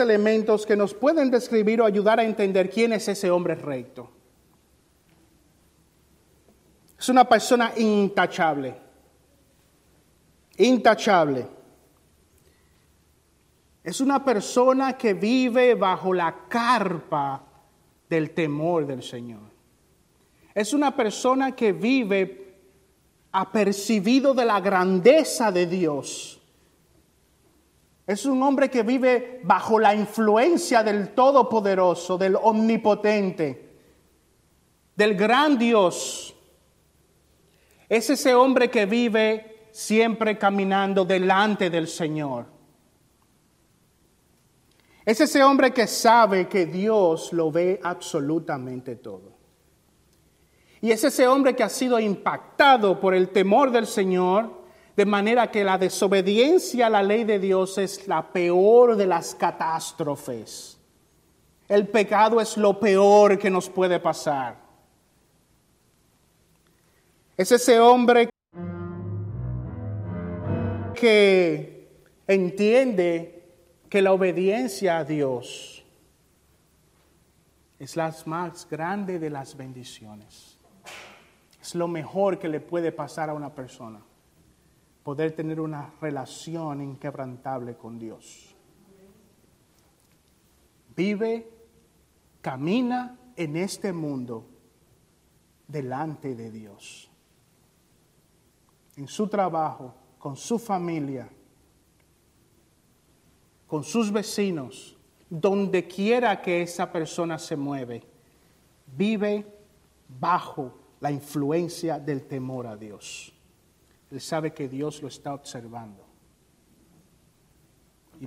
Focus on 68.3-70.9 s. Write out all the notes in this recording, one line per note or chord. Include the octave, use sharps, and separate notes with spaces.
G2 F3
G#1
B1
E2 G#2
F2 G#2
C#2 G2 E3 A#3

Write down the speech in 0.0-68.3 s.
elementos que nos pueden describir o ayudar a entender quién es ese hombre recto. Es una persona intachable, intachable. Es una persona que vive bajo la carpa del temor del Señor. Es una persona que vive apercibido de la grandeza de Dios es un hombre que vive bajo la influencia del Todopoderoso, del Omnipotente, del gran Dios. Es ese hombre que vive siempre caminando delante del Señor. Es ese hombre que sabe que Dios lo ve absolutamente todo. Y es ese hombre que ha sido impactado por el temor del Señor de manera que la desobediencia a la ley de Dios es la peor de las catástrofes. El pecado es lo peor que nos puede pasar. Es ese hombre